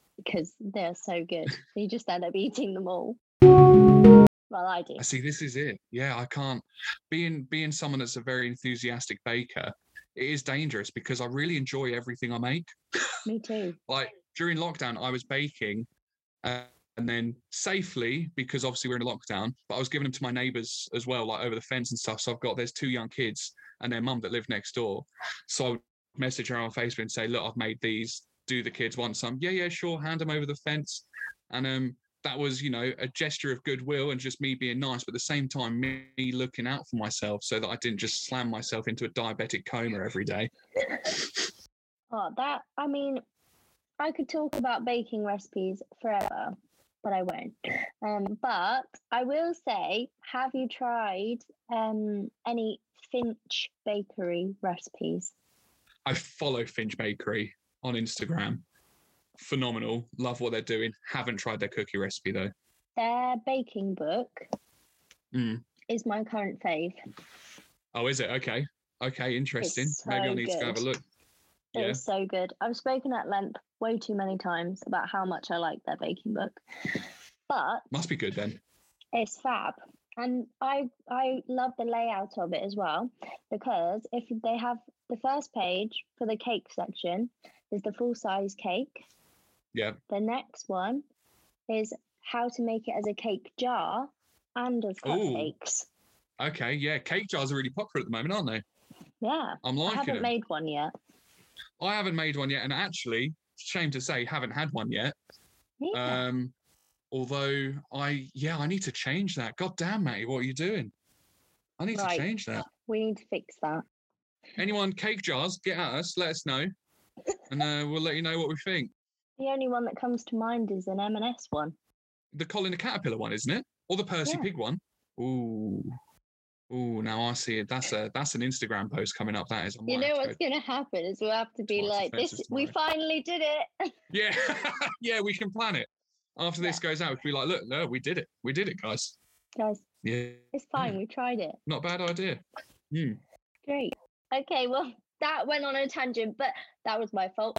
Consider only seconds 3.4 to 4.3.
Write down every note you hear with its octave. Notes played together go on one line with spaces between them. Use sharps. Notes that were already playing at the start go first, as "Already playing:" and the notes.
C#3 F#4
C#3
G#3
C#3
G#3 A#4